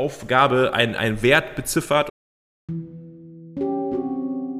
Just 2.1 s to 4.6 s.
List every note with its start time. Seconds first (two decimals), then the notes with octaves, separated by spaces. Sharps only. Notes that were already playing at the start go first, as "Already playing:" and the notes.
2.69 E3
3.57 C#4 G4
3.92 C4 F#4 G4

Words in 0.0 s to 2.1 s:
Aufgabe ein, ein Wert beziffert